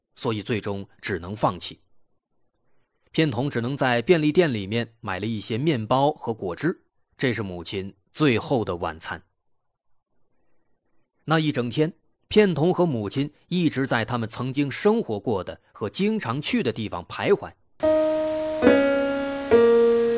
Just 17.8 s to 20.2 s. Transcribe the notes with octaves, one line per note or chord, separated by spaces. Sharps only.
D#4
B3
C#4
A#3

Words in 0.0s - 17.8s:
所以最终只能放弃。片桐只能在便利店里面买了一些面包和果汁，这是母亲最后的晚餐。那一整天，片桐和母亲一直在他们曾经生活过的和经常去的地方徘徊，